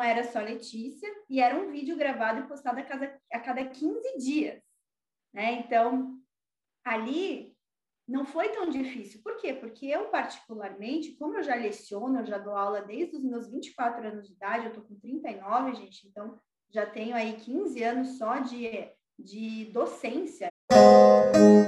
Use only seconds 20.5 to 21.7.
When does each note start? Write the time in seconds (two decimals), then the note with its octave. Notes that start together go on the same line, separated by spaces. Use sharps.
20.71 G#3 B3 C5
21.34 G#3 D#4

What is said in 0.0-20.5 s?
era só Letícia, e era um vídeo gravado e postado a cada, a cada 15 dias, né? Então, ali não foi tão difícil. Por quê? Porque eu, particularmente, como eu já leciono, eu já dou aula desde os meus 24 anos de idade, eu tô com 39, gente, então já tenho aí 15 anos só de, de docência,